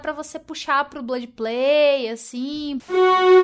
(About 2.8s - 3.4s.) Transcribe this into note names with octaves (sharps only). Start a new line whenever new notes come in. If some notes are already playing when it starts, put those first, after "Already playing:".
F#4